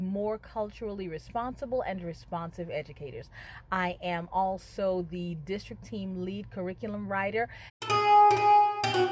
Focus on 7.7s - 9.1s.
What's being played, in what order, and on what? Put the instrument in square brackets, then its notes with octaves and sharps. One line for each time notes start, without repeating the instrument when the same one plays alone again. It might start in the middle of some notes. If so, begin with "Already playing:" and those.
[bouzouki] A4
G#4
G4
G#4
G4
F#4